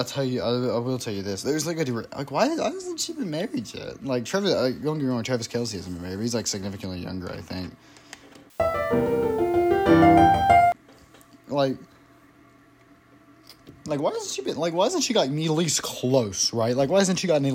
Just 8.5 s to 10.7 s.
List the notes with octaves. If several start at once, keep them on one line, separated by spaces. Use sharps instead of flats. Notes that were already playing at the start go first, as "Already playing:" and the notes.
E5
D5
E2 C3 G3 A#4
A#4
A4
F4
F4
G4
G2 E3 G3 D5
F5
G5
G5
F5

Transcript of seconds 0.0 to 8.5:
I'll tell you. I, I will tell you this. There's like a like why, why hasn't she been married yet? Like Travis. Like, don't get me wrong. Travis Kelce hasn't been married. He's like significantly younger, I think.